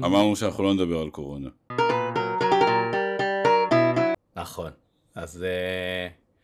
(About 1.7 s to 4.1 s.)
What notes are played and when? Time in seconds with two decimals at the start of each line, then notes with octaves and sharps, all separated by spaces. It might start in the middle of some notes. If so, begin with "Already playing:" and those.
Already playing: B2
1.78 A#4
1.89 A#2 B4
2.15 F#3 A#4
2.41 F#3 A#4
2.52 G4
2.61 A#4
2.67 A#2
2.93 G3
3.19 G3
3.44 F#3 A#4
3.71 B2 E4
3.96 F#3 E4